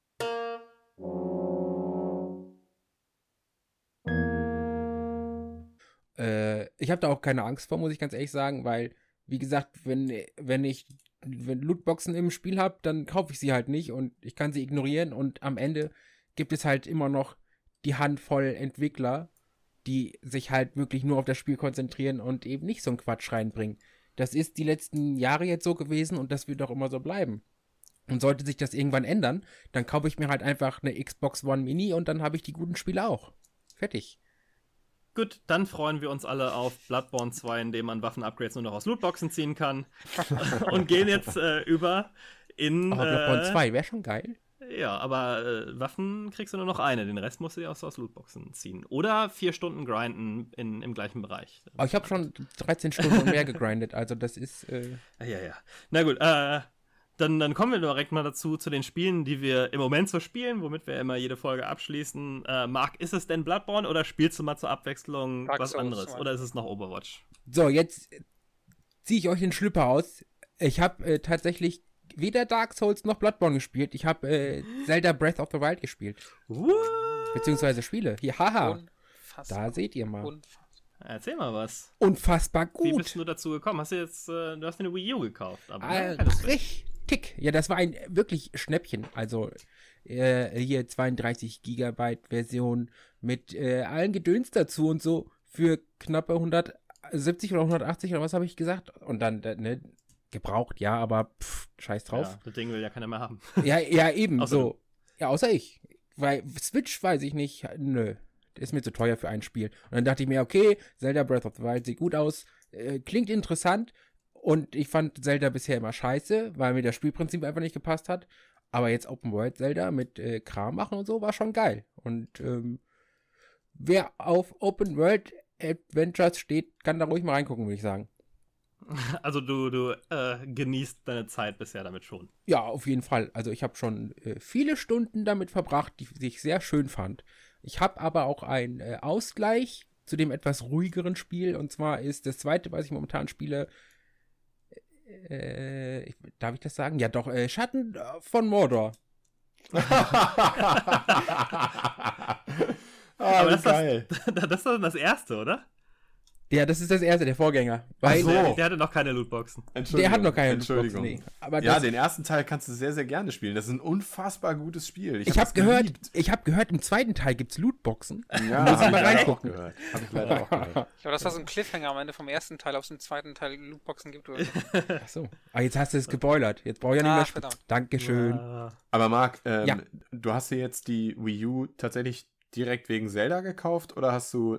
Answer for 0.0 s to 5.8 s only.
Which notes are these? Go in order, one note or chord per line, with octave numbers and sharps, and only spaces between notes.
A#3
F2 F#3 C#4
E2 A#3 G#6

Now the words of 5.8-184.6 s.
Äh, ich habe da auch keine Angst vor, muss ich ganz ehrlich sagen, weil, wie gesagt, wenn, wenn ich wenn Lootboxen im Spiel habe, dann kaufe ich sie halt nicht und ich kann sie ignorieren und am Ende gibt es halt immer noch die Handvoll Entwickler, die sich halt wirklich nur auf das Spiel konzentrieren und eben nicht so einen Quatsch reinbringen. Das ist die letzten Jahre jetzt so gewesen und das wird auch immer so bleiben. Und sollte sich das irgendwann ändern, dann kaufe ich mir halt einfach eine Xbox One Mini und dann habe ich die guten Spiele auch. Fertig. Gut, dann freuen wir uns alle auf Bloodborne 2, in dem man Waffen-Upgrades nur noch aus Lootboxen ziehen kann. und gehen jetzt äh, über in. Aber Bloodborne äh, 2 wäre schon geil. Ja, aber äh, Waffen kriegst du nur noch eine, den Rest musst du dir aus, aus Lootboxen ziehen. Oder vier Stunden grinden in, im gleichen Bereich. Aber ich habe schon 13 Stunden und mehr gegrindet, also das ist. Äh ja, ja. Na gut, äh, dann, dann kommen wir direkt mal dazu, zu den Spielen, die wir im Moment so spielen, womit wir immer jede Folge abschließen. Äh, Marc, ist es denn Bloodborne oder spielst du mal zur Abwechslung Dark was Souls anderes? Mal. Oder ist es noch Overwatch? So, jetzt ziehe ich euch den Schlüpper aus. Ich habe äh, tatsächlich weder Dark Souls noch Bloodborne gespielt. Ich habe äh, Zelda Breath of the Wild gespielt. What? Beziehungsweise Spiele. Hier, haha. Unfassbar. Da seht ihr mal. Unfassbar. Erzähl mal was. Unfassbar gut. Wie bist du dazu gekommen? Hast du jetzt, äh, du hast eine Wii U gekauft, aber äh, richtig. Ja, das war ein wirklich Schnäppchen. Also äh, hier 32 Gigabyte Version mit äh, allen Gedöns dazu und so für knappe 170 oder 180 oder was habe ich gesagt? Und dann ne, gebraucht, ja, aber pff, scheiß drauf. Ja, das Ding will ja keiner mehr haben. ja, ja, eben, so. Ja, außer ich. Weil Switch weiß ich nicht, nö. Der ist mir zu teuer für ein Spiel. Und dann dachte ich mir, okay, Zelda Breath of the Wild sieht gut aus, äh, klingt interessant. Und ich fand Zelda bisher immer scheiße, weil mir das Spielprinzip einfach nicht gepasst hat. Aber jetzt Open World Zelda mit äh, Kram machen und so war schon geil. Und ähm, wer auf Open World Adventures steht, kann da ruhig mal reingucken, würde ich sagen. Also du, du äh, genießt deine Zeit bisher damit schon. Ja, auf jeden Fall. Also ich habe schon äh, viele Stunden damit verbracht, die, die ich sehr schön fand. Ich habe aber auch einen äh, Ausgleich zu dem etwas ruhigeren Spiel. Und zwar ist das zweite, was ich momentan spiele, äh, darf ich das sagen? Ja, doch, äh, Schatten von Mordor. ah, Aber das, geil. Das, das ist das erste, oder? Ja, das ist das erste, der Vorgänger. Weil so. der, der hatte noch keine Lootboxen. Der hat noch keine Entschuldigung. Lootboxen. Nee. Aber ja, den ersten Teil kannst du sehr, sehr gerne spielen. Das ist ein unfassbar gutes Spiel. Ich, ich habe hab gehört, ich habe gehört, im zweiten Teil gibt's Lootboxen. Ja, muss ich mal reingucken. Gehört. Hab ich leider auch gehört. Ich glaube, das war so ein Cliffhanger am Ende vom ersten Teil, ob es im zweiten Teil Lootboxen gibt oder so. Ach so. Ah, jetzt hast du es geboilert. Jetzt brauche ich ja nicht ah, mehr. Dankeschön. Ja. Aber Marc, ähm, ja. du hast dir jetzt die Wii U tatsächlich direkt wegen Zelda gekauft oder hast du